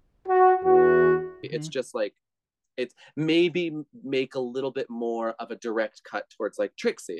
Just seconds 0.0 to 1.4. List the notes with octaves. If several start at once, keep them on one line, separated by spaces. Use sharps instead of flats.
F#4
E2 E3 F#4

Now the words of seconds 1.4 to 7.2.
Mm-hmm. It's just like it's maybe make a little bit more of a direct cut towards like Trixie.